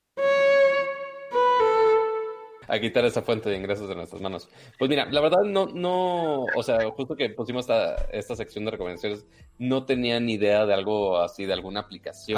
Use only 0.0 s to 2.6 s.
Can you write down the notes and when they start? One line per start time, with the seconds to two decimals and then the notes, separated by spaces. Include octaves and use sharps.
0.20 C#5
1.32 B4
1.60 A4